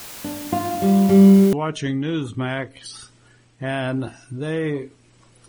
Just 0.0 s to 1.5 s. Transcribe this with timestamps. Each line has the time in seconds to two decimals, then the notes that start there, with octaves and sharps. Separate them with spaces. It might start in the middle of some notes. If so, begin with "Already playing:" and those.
0.24 D4
0.52 F4
0.82 G3
1.09 G3